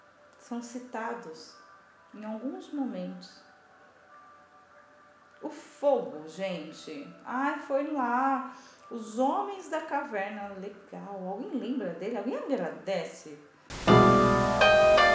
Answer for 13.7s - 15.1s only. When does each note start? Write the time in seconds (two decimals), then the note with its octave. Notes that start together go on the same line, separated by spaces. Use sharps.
13.87 C2 B2 G#3 D5 F5
14.61 D#5 G5
14.97 D5 F5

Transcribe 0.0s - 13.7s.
São citados em alguns momentos. O fogo, gente. Ai, foi lá. Os homens da caverna. Legal. Alguém lembra dele? Alguém agradece